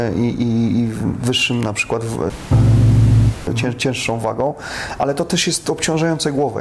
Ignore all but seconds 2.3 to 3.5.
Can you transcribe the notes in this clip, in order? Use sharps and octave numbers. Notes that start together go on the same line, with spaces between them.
A#1 A2 C3